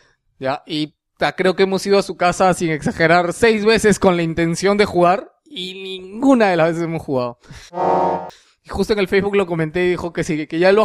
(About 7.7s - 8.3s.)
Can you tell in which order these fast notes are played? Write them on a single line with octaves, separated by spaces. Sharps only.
F3 F#3 D#3 F#2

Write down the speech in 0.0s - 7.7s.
Ya, y creo que hemos ido a su casa sin exagerar seis veces con la intención de jugar y ninguna de las veces hemos jugado.